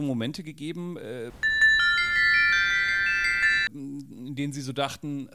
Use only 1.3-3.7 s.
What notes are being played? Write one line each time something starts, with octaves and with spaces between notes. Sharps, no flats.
A6
A6
F6
C7
B6
D7
G6
B6
C7
E7
C7
A6